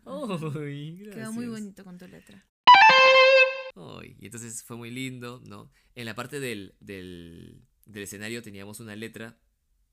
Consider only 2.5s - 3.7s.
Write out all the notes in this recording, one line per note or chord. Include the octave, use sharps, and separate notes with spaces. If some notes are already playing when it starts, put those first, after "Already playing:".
B5
G5
A5
C5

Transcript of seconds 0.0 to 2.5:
Ay, Quedó muy gracias. bonito con tu letra.